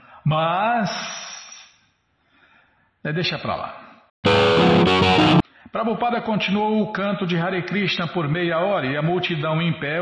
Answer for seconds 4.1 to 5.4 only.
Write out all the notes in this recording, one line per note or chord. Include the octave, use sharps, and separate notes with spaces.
G#2 G#4 B4
F3 G#3 B3
F#2 F#4 A#4
F#4 A#4
D3 F3 D#4 F#4